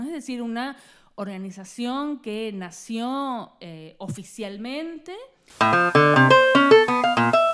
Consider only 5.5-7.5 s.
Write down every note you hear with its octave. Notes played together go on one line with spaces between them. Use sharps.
A2
F3
D3
C3
C5
C#4
A4
B3
F5
A#2
E5